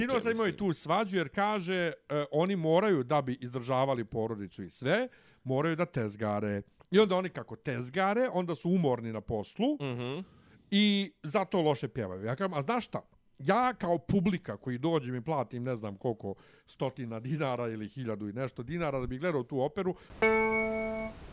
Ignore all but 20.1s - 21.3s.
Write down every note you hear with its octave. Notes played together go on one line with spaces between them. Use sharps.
A3 C#7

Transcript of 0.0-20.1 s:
Sino sam imao i tu svađu jer kaže e, oni moraju da bi izdržavali porodicu i sve, moraju da tezgare. I onda oni kako tezgare, onda su umorni na poslu Mhm. i zato loše pjevaju. Ja kažem, a znaš šta? Ja kao publika koji dođem i platim ne znam koliko stotina dinara ili hiljadu i nešto dinara da bi gledao tu operu,